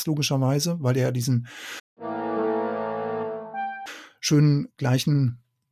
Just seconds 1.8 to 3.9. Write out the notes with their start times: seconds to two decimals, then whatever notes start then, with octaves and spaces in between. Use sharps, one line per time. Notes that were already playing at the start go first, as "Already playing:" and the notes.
1.99 A2 E3 A#3
2.37 A3
3.54 G5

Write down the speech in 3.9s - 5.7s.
schönen gleichen